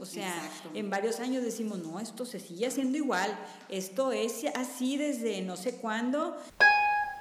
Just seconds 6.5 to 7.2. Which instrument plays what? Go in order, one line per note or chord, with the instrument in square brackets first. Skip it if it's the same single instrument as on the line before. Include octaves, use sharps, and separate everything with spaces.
[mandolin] G#5